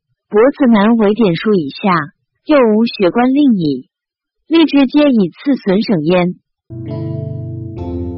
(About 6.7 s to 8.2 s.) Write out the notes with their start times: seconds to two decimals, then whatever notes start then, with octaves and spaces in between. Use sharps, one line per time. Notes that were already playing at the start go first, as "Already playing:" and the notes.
Already playing: G2 B2 A3 E4
6.86 D3 A3 E4
7.77 E2 G2 F3 C4 F4 A4